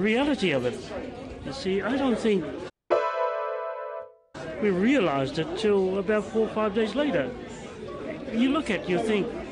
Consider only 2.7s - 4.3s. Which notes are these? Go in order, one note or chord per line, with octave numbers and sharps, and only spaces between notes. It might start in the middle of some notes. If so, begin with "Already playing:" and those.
A4 B4 C5 D5 E5 B5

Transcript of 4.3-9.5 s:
we realised it till about four or five days later. You look at, it, you think,